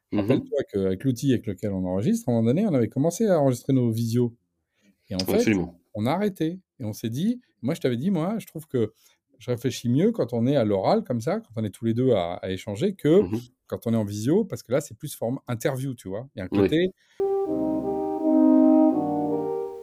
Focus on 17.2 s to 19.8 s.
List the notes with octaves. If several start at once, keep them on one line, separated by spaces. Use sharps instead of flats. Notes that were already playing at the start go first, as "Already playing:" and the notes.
Already playing: G4
D2 C3 G3 C4 D#4
D#4 G4
C4 D#4
G2 D#3 G3 A#3 D4 F#4
G4 A#4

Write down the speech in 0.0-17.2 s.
Mm-hmm. Rappelle-toi qu'avec l'outil avec lequel on enregistre, à un moment donné, on avait commencé à enregistrer nos visios. Et en fait, on a arrêté. Et on s'est dit, moi, je t'avais dit, moi, je trouve que je réfléchis mieux quand on est à l'oral, comme ça, quand on est tous les deux à, échanger, que mm-hmm quand on est en visio, parce que là, c'est plus forme interview, tu vois. Il y a un côté,